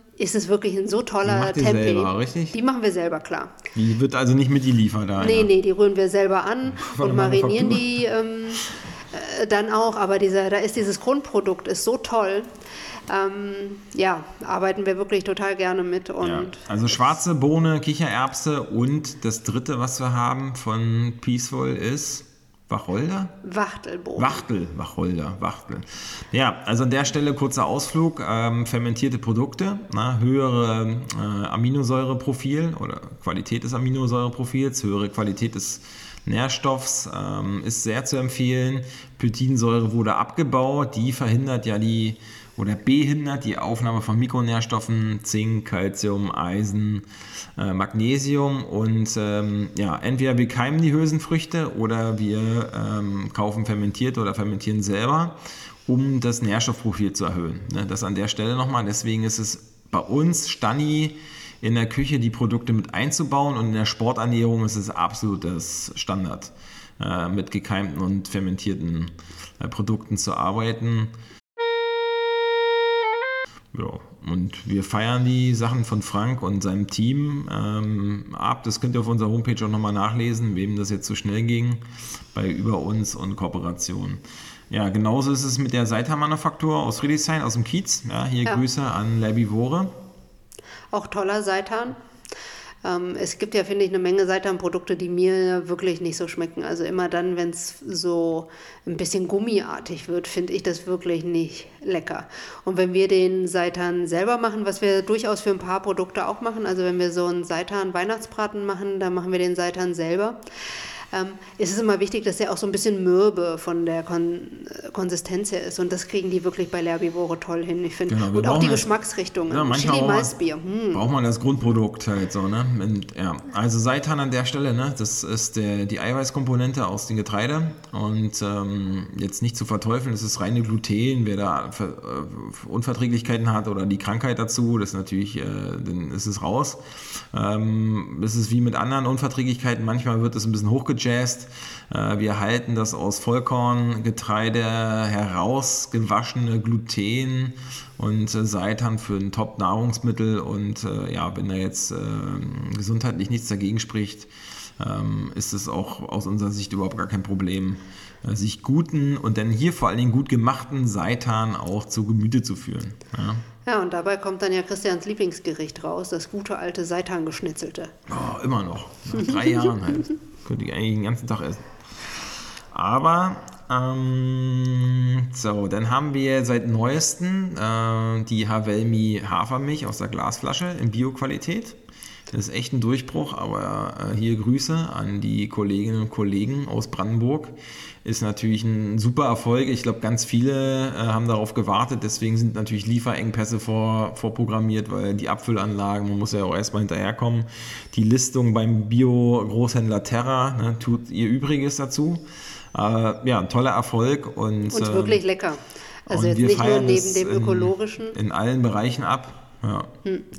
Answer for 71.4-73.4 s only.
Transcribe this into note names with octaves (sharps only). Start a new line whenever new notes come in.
A#4
A4
A#4
C5